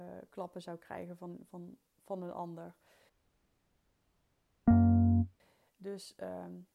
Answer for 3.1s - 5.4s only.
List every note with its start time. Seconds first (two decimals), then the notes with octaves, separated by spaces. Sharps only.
4.68 F#2 A#3